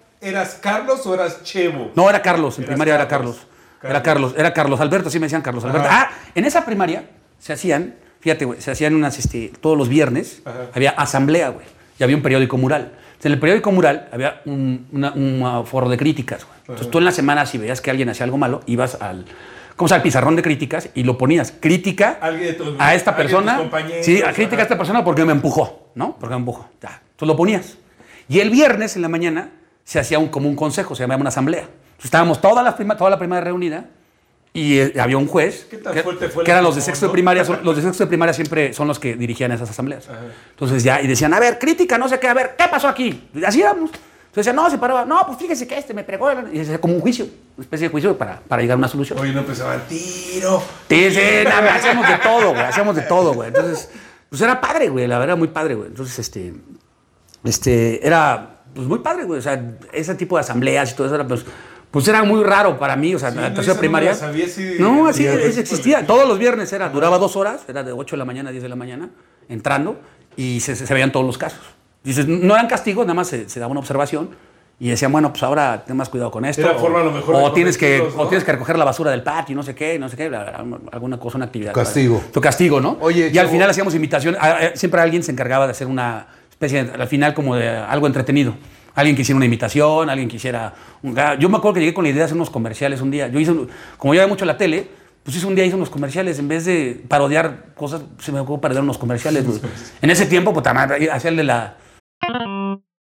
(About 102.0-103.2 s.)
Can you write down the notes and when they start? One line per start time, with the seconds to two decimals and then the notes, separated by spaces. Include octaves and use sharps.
102.23 F4
102.29 A#3
102.34 B3
102.40 A#3
102.45 G3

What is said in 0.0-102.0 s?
eras Carlos o eras Chevo? no, era Carlos. En primaria era Carlos. Carlos. Era Carlos. Era Carlos Alberto. Sí me decían Carlos Alberto. Ajá. Ah, en esa primaria se hacían, fíjate, güey, se hacían unas, este, todos los viernes, Ajá. había asamblea, güey. Y había un periódico mural. Entonces, en el periódico mural había un, una- un, foro de críticas, güey. Entonces tú en la semana, si veías que alguien hacía algo malo, ibas al, ¿cómo se llama? Al pizarrón de críticas y lo ponías. Crítica tus- a esta persona. Sí, a crítica ajá. a esta persona porque me empujó, ¿no? Porque me empujó. Ya. Entonces lo ponías. Y el viernes en la mañana se hacía un, como un consejo, se llamaba una asamblea. Estábamos toda la, prima, toda la primaria reunida y eh, había un juez, ¿Qué tan que, fuerte fue el que eran los de sexto de primaria, son- los de sexto de primaria siempre son los que dirigían esas asambleas. Entonces ya, y decían, a ver, crítica, no sé qué, a ver, ¿qué pasó aquí? Y así íbamos. Entonces decían, no, se paraba, no, pues fíjese que este me pregó, y hacía como un juicio, una especie de juicio para, para llegar a una solución. Oye, no empezaban tiro. Sí, sí, nada, hacíamos de todo, güey, hacíamos de todo, güey. Entonces, pues era padre, güey, la verdad, muy padre, güey. Entonces, este, este, era, pues muy padre, güey. O sea, ese tipo de asambleas y todo eso era, pues, pues era muy raro para mí, o sea, Sí, la no, tercera no primaria. la sabía de- no, así es- existía. Todos los viernes era, duraba dos horas, era de 8 de la mañana a 10 de la mañana, entrando, y se, se- se veían todos los casos. Dices, no eran castigos, nada más se, se daba una observación. Y decían, bueno, pues ahora ten más cuidado con esto. Era o- forma a lo mejor o tienes que, corregirlos, o ¿no? tienes que recoger la basura del patio, no sé qué, no sé qué, alguna cosa, una actividad. Castigo. Tu castigo, ¿no? Oye, y al chavo. final hacíamos invitación, a- a- siempre alguien se encargaba de hacer una especie, al final como de algo entretenido. Alguien que hiciera una imitación, alguien que hiciera un... Yo me acuerdo que llegué con la idea de hacer unos comerciales un día. Yo hice, como yo veía mucho la tele, pues hice un día hice unos comerciales. En vez de parodiar cosas, se me ocurrió parodiar unos comerciales. En ese tiempo, pues también hacía el de la...